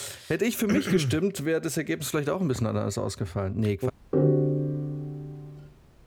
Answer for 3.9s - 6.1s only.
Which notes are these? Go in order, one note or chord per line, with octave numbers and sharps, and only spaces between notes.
D3 C4 F#4 G4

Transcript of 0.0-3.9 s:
Hätte ich für mich gestimmt, wäre das Ergebnis vielleicht auch ein bisschen anders ausgefallen. Nee, Quatsch.